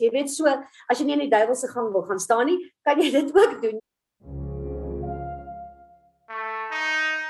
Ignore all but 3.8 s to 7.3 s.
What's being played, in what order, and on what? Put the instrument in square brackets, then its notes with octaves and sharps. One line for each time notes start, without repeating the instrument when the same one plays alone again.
[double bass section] C#2 C#3 F3
[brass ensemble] G#1 F2
F5
[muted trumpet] A3
D#4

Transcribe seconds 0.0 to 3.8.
Jy weet so, as jy nie in die duiwelse gang wil gaan staan nie, kan jy dit ook doen.